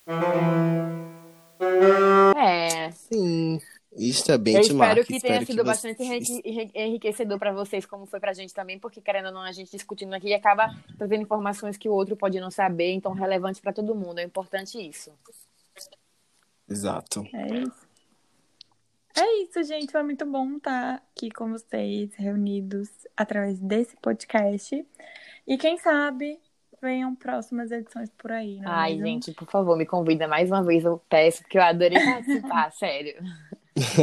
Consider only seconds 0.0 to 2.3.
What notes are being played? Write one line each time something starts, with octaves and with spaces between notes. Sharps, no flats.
E3
F3
E3
F#3
G3